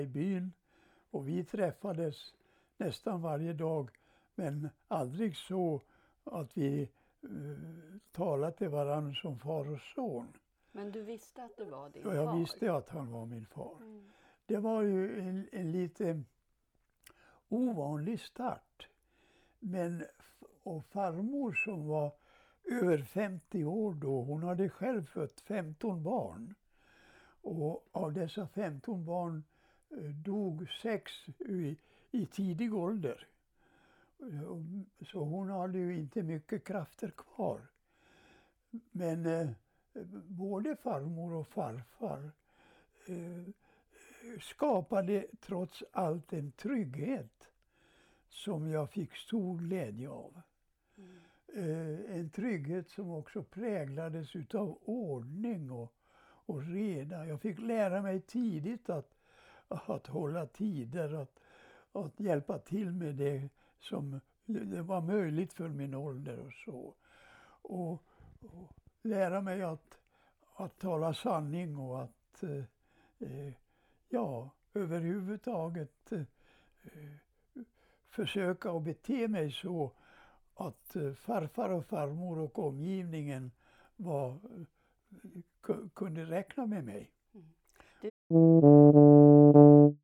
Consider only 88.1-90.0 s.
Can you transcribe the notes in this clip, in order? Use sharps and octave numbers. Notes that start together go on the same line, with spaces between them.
E3
D3
D3
D3